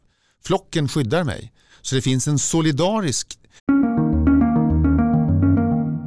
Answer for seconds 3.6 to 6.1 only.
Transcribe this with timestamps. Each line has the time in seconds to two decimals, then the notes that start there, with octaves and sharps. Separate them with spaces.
3.69 C#4
3.83 A#3
3.97 D#3
4.13 D#2
4.27 C#4
4.41 A#3
4.56 D#3
4.70 D#2
4.84 C#4
4.98 A#3
5.13 D#3
5.28 F#2
5.42 C#4
5.57 A#3
5.71 D#3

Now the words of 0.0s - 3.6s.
Flocken skyddar mig. Så det finns en solidarisk